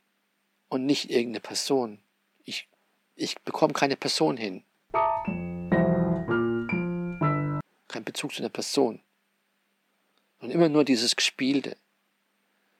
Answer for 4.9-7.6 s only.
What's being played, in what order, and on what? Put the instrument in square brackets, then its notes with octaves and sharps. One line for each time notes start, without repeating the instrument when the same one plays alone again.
[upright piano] E5 A5 A#5 D6 D#6 C#7
F2 E7
C2 F2 E3 F#4 C5 A#6
A#2 D6 F6
F3 D7
G1 E6 B6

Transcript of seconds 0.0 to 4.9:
Und nicht irgendeine Person. Ich, ich bekomme keine Person hin